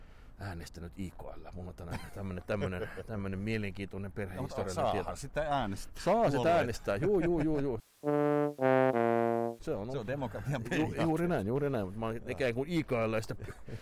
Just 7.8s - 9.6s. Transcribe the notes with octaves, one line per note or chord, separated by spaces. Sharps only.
D3
C3
A#2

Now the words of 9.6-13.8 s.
Se on, se on demokratian ju, juuri näin, juuri näin. Mä oon ikään kuin IKL-stä